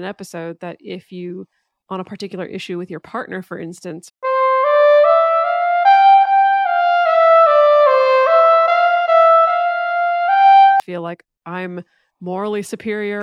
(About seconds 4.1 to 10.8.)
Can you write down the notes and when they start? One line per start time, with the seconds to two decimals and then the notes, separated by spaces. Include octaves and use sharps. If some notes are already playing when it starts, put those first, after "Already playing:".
4.24 C5
4.64 D5
5.04 E5
5.44 F5
5.85 G5
6.26 G5
6.66 F5
7.06 E5
7.47 D5
7.87 C5
8.27 E5
8.68 F5
9.08 E5
9.48 F5
10.29 G5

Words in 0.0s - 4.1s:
an episode that if you, on a particular issue with your partner, for instance,